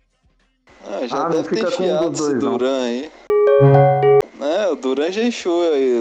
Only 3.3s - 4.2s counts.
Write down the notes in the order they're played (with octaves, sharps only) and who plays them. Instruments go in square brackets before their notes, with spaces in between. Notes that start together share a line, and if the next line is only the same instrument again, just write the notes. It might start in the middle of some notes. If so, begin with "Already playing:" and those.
Already playing: [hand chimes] G#4
C#5
[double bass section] C#3
[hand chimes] F#5
G#4